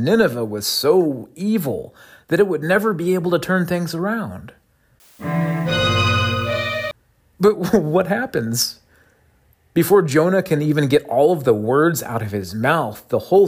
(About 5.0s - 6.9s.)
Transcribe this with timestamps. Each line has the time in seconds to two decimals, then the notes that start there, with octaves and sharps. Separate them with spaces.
5.21 D3 E3
5.65 G1 A#2 C5 D#6 F#6
6.45 D5 D#5